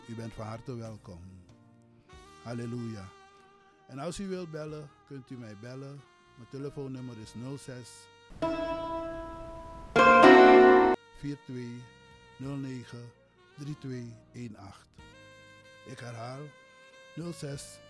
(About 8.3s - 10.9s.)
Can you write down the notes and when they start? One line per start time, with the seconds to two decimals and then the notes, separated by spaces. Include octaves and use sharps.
8.42 E4
9.96 A#3 C5
10.22 A#3 C4 D4 E4 F#4